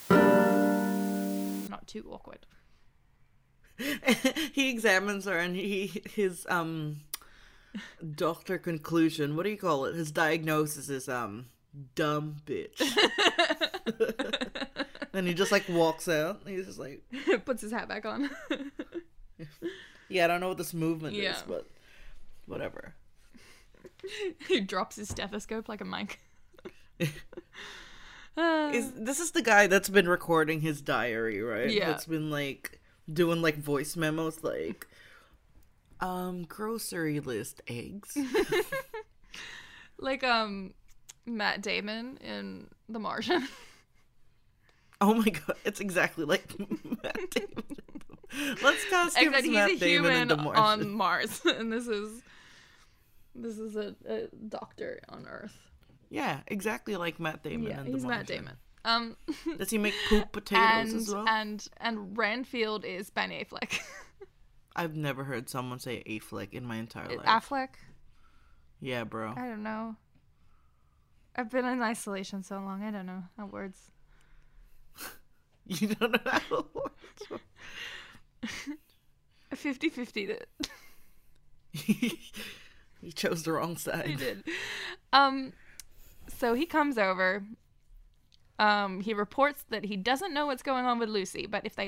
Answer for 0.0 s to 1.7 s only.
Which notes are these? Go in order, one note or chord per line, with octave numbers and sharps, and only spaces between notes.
G3 A#3 D4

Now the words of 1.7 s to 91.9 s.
not too awkward. he examines her and he his um doctor conclusion, what do you call it? His diagnosis is um dumb bitch. he just like walks out. He's just like Puts his hat back on. Yeah, I don't know what this movement Yeah. is, but whatever. he drops his stethoscope like a mic. Is this is the guy that's been recording his diary, right? Yeah. That's been like doing like voice memos like um grocery list eggs. like um Matt Damon in The Martian. Oh my god, it's exactly like Matt Damon. Let's cast him Except as he's Matt a Damon human Martian. on Mars, and this is this is a, a doctor on Earth. Yeah, exactly like Matt Damon Yeah, he's Matt Damon. Um, Does he make poop potatoes and as well? and and Renfield is Ben Affleck. I've never heard someone say Affleck in my entire life. Affleck. yeah, bro. I don't know. I've been in isolation so long. I don't know how words. You don't know how it works. 50 50 that he chose the wrong side. he did. Um, so he comes over. Um, he reports that he doesn't know what's going on with Lucy, but if they